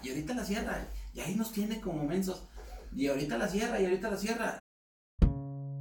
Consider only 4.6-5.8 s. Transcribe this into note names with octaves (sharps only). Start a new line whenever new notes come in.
C#3